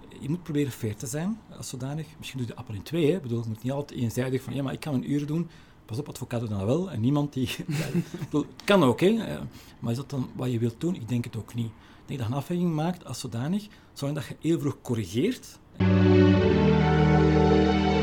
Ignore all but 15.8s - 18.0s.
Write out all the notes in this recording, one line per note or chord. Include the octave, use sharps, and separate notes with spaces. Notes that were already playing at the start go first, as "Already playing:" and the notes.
Already playing: G2 F#3 D4
F#4
D#2 D#3 G3 A4
F#5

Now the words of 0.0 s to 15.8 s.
je moet proberen fair te zijn als zodanig. Misschien doe je de appel in twee. Hè? Bedoel, je moet niet altijd eenzijdig van ja, maar ik kan een uur doen. pas op, advocaat doet dat wel en niemand die... het kan ook, hè. Maar is dat dan wat je wilt doen? Ik denk het ook niet. Ik denk dat je een afweging maakt als zodanig, zolang dat je heel vroeg corrigeert,